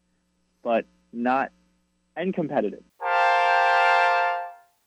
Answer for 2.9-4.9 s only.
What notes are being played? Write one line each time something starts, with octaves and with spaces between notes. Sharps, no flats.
G4 A#4 C5 F5 G5 A5